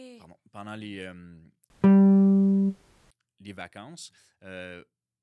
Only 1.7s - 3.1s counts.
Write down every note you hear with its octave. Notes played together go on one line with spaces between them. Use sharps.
G3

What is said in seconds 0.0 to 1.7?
pardon, pendant les, euh,